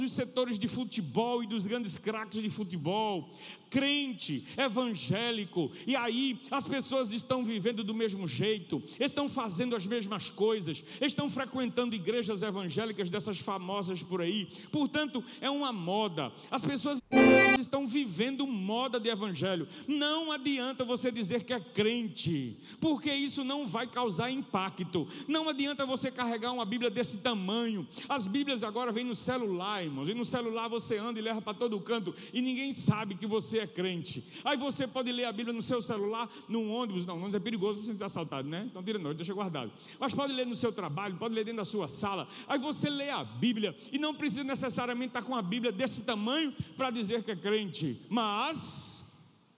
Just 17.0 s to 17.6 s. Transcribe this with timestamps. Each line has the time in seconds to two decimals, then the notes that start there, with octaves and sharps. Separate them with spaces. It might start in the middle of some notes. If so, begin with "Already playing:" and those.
17.12 A#2 A3 C4 G4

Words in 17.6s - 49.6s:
estão vivendo moda de evangelho. Não adianta você dizer que é crente, porque isso não vai causar impacto, não adianta você carregar uma Bíblia desse tamanho, as Bíblias agora vêm no celular, irmãos, e no celular você anda e leva para todo canto, e ninguém sabe que você é crente. Aí você pode ler a Bíblia no seu celular, num ônibus, não, ônibus é perigoso você ser assaltado, né? Então tira não, deixa guardado. Mas pode ler no seu trabalho, pode ler dentro da sua sala. Aí você lê a Bíblia e não precisa necessariamente estar com a Bíblia desse tamanho para dizer que é crente, mas